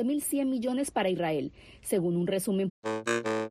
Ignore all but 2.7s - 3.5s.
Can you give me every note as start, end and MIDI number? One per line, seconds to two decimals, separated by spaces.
2.85 2.98 45
3.07 3.18 46
3.25 3.44 45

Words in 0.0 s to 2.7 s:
mil 100 millones para Israel, según un resumen